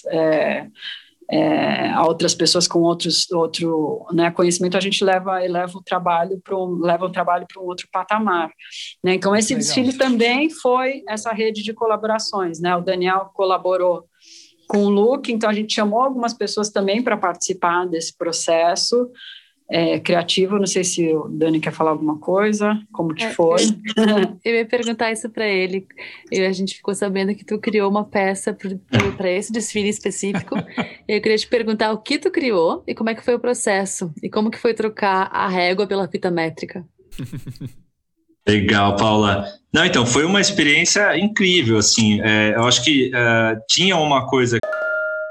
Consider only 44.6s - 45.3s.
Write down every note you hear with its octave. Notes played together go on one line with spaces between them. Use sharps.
D#5
F6
D#5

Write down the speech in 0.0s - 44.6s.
É, é, a outras pessoas com outros outro né, conhecimento a gente leva leva o trabalho para um, leva o trabalho para um outro patamar né? então esse Legal. desfile também foi essa rede de colaborações né o Daniel colaborou com o look, então a gente chamou algumas pessoas também para participar desse processo é, criativo. Não sei se o Dani quer falar alguma coisa, como que é, foi. Eu, eu, ia perguntar isso para ele. E a gente ficou sabendo que tu criou uma peça para esse desfile específico. eu queria te perguntar o que tu criou e como é que foi o processo e como que foi trocar a régua pela fita métrica. Legal, Paula. Não, então, foi uma experiência incrível, assim, é, eu acho que é, tinha uma coisa